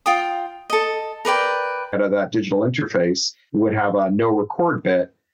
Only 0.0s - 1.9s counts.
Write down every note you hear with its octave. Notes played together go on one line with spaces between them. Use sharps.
F4 G5 D#6
A4 D#5
A#4 B4 D5 G5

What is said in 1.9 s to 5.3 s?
out of that digital interface would have a no record bit